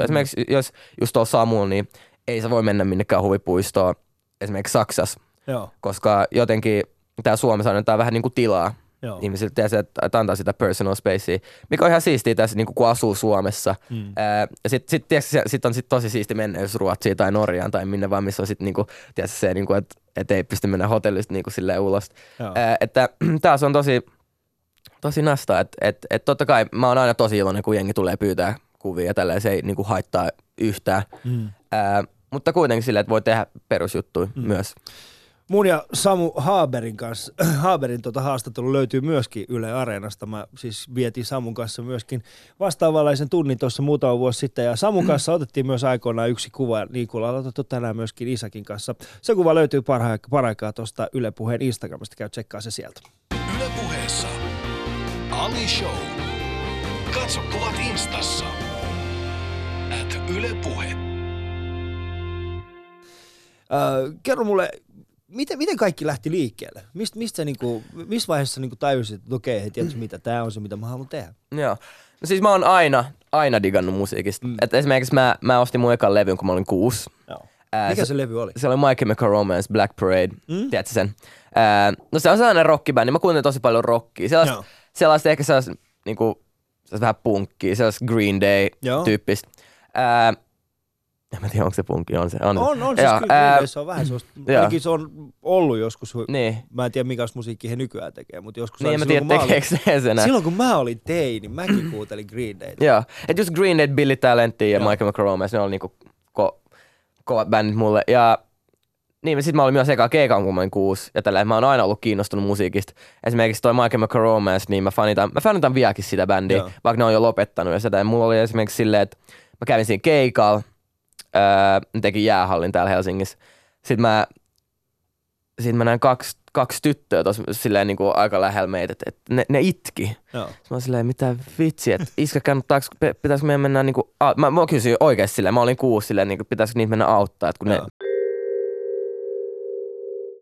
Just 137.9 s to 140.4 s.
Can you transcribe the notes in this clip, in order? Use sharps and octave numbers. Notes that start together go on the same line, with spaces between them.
G4 G#4 A#4 C5